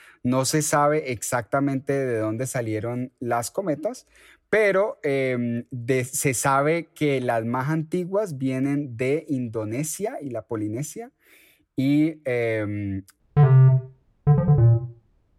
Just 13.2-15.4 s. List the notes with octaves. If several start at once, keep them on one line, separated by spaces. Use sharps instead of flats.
D3
C3
D3
F3
D3
A#2